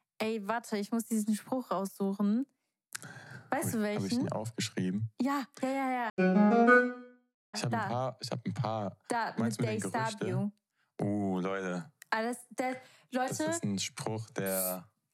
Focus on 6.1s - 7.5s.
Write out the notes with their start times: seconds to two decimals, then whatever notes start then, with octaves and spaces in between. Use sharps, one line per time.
6.18 F#3
6.35 G#3
6.51 A#3
6.67 B3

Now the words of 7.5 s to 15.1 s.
Ich habe ein paar. Ich habe ein paar. Da, mit They Stab You. Oh, Leute. Alles, der, Leute. Das ist ein Spruch, der.